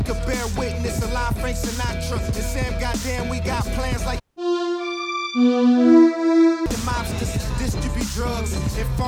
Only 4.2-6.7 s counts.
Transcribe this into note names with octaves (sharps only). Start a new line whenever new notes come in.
F4
D6
B3
E4
E4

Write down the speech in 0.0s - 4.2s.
can bear witness, a live Frank Sinatra. And Sam, goddamn, we got plans like